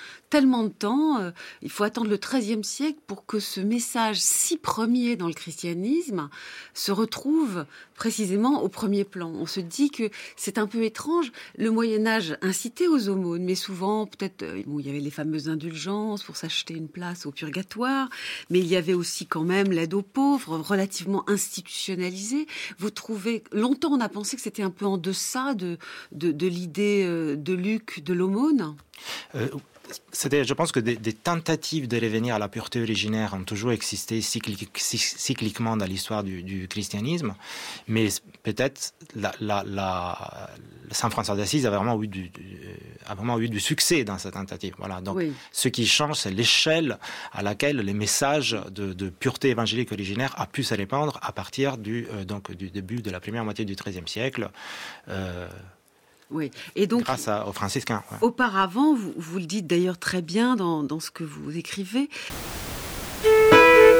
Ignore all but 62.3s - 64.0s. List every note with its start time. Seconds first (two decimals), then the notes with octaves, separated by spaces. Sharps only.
63.24 A4
63.52 E4 B4
63.75 A4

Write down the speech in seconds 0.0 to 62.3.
tellement de temps, euh, il faut attendre le XIIIe siècle pour que ce message si premier dans le christianisme se retrouve précisément au premier plan. On se dit que c'est un peu étrange. Le Moyen Âge incitait aux aumônes, mais souvent, peut-être, euh, bon, il y avait les fameuses indulgences pour s'acheter une place au purgatoire, mais il y avait aussi quand même l'aide aux pauvres, relativement institutionnalisée. Vous trouvez, longtemps on a pensé que c'était un peu en deçà de, l'idée euh, de Luc de l'aumône? C'était, je pense que des, des, tentatives de revenir à la pureté originaire ont toujours existé cycliquement dans l'histoire du, du, christianisme, mais peut-être la, la, la, Saint François d'Assise a vraiment eu du, a vraiment eu du succès dans cette tentative. Voilà. Donc, ce qui change, c'est l'échelle à laquelle les messages de, de, pureté évangélique originaire a pu se répandre à partir du, euh, donc, du début de la première moitié du XIIIe siècle. Euh, oui. Et donc, grâce aux franciscains. Auparavant, vous, vous, le dites d'ailleurs très bien dans, dans, ce que vous écrivez,